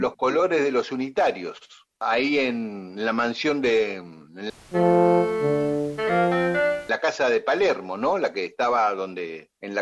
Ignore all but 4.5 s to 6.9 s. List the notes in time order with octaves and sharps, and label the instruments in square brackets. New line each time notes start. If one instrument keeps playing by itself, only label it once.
[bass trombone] F3 [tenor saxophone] A3
[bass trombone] D3
[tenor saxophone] A3
[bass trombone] F3 [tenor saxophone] A#3
[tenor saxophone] C4
D4